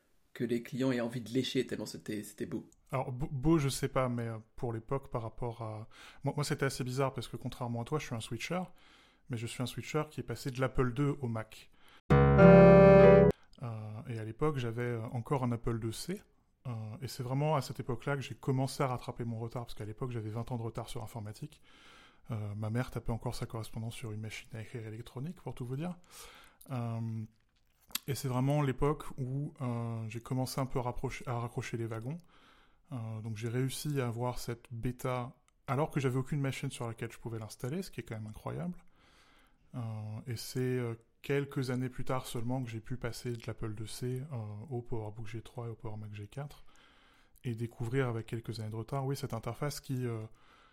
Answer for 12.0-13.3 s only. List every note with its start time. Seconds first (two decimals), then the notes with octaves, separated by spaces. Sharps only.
12.10 C#2
12.38 C#2 F3 G3 F6
12.99 G#4 B4